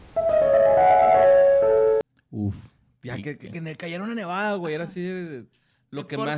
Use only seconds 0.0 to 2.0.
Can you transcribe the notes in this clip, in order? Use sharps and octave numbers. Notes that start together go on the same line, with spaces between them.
E5
D#5
C#5
E5
G#5
F#5
E5
E5
C#5
A4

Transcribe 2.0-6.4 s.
Uf. Ya sí, que, que, que cayera una nevada, güey. Era así de- lo que porfa.